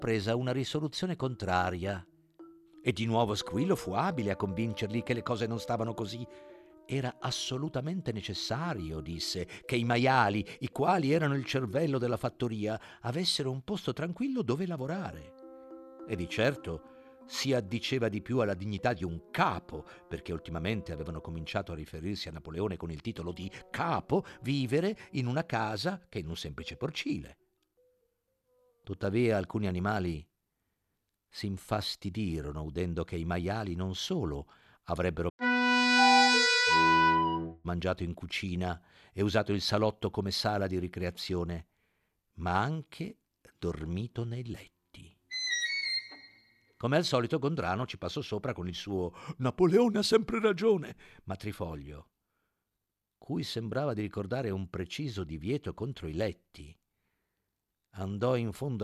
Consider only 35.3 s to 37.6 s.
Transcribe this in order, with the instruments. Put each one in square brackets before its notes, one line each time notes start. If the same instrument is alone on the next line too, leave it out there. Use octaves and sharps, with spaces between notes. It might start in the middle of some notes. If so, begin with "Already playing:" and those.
[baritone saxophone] B3 [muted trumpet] B4
[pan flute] G5
A#4
[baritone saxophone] E2 [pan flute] B5